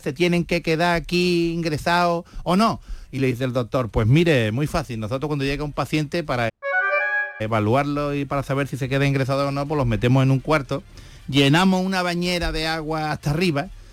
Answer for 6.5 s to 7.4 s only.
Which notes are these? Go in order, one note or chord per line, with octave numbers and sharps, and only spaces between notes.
C#5
F#5
G4
D5
G#5